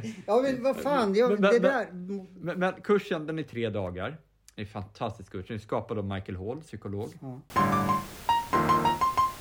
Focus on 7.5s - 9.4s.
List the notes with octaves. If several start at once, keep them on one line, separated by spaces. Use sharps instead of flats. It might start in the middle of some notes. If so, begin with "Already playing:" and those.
A1 G2 D3 C6
D6
C6
A#5
G1 F2 D#3 A#3 C6
C6
A#5
C6
C6